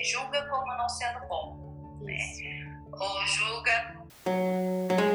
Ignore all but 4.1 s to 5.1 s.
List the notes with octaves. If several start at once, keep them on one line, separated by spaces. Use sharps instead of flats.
F#3
F#3
G#3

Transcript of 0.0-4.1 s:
julga como não sendo bom. Né? Ou julga